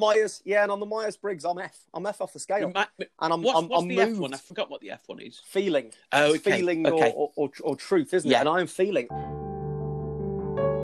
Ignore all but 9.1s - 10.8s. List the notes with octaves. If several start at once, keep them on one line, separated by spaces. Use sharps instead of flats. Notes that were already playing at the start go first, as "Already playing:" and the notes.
Already playing: D2 G5
D2
G3
D3
D2
D2
G3
D3
D2 C#5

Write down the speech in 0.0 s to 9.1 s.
Myers, yeah, and on the Myers Briggs, I'm F. I'm F off the scale, and I'm what's, I'm, what's I'm the moved. F one? I forgot what the F one is. feeling. Oh, okay, feeling okay. Or, or, or, truth, isn't Yeah. it? And I'm feeling.